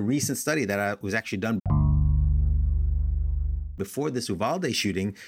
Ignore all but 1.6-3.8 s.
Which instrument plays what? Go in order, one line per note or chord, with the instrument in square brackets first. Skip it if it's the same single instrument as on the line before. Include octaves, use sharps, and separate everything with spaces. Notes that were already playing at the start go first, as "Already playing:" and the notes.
[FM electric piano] G1 D2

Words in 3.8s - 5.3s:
before this Uvalde shooting